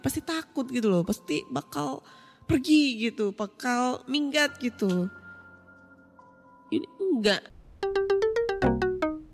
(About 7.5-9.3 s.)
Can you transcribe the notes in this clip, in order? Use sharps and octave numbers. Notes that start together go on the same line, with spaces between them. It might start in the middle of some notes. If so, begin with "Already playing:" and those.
G4
G4
G4
A4
A#4
G4
C2 C3 G3 A#3 F#4
F#4
D#4